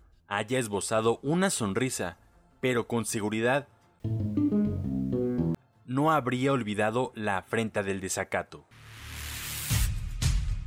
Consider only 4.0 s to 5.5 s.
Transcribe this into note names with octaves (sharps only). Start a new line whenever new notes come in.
A2
G#2
D4
G#3
F#1
C2
B2
E2